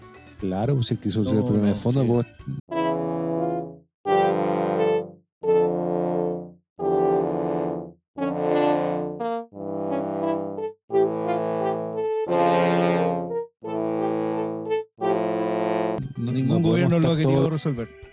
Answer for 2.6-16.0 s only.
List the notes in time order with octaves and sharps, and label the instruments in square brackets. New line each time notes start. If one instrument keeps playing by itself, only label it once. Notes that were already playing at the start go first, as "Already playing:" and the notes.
[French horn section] E2 C#3 E3 E4
F4
G2 D3 F3 G4
A4
F2 D3 F3 A4
A4
E2 D3 F3 G4
F2 D3 F3 C#4
D4
A#3
G2 E3
C#4
E4
A4
A2 E3 G4
F4
G4
A4
F2 C#3 F3
A#4
A#4
A2 E3 A4
G4
A4
A4
A2 F3 G4
E4